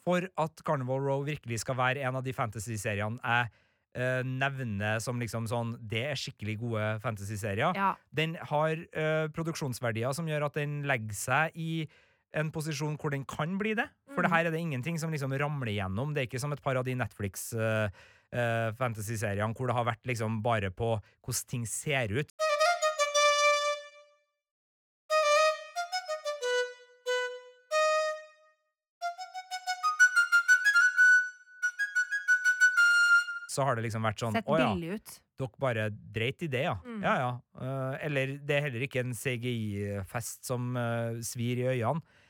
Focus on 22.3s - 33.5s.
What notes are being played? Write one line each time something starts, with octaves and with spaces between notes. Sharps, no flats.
D#5
D5
D#5
F5
D#5
D5
D5
D#5
D5
D#5
F5
F#5
D#5
D5
B4
B4
D#5
F5
F#5
F#5
F#5
F#5
D#6
F#6
F6
F6
F#6
G#6
F6
F#6
F#6
F#6
G#6
F#6
G#6
F#6
F#6
F#6
F6